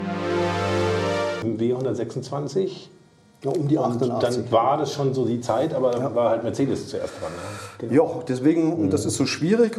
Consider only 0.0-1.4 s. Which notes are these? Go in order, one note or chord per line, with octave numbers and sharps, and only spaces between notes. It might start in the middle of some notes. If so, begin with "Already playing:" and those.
Already playing: G2 F3
A4
A4
A#4 D5